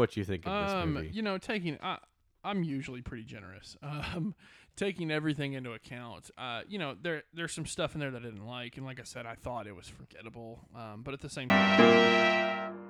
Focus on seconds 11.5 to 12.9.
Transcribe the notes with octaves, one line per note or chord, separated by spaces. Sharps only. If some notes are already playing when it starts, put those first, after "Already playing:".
Already playing: G2 G3 F4 A#4 E5 G5
A#2 A#3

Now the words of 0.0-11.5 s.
what you think of this Um, movie. you know, taking I, I'm usually pretty generous. Um, taking everything into account, uh, you know, there there's some stuff in there that I didn't like, and like I said, I thought it was forgettable. Um, but at the same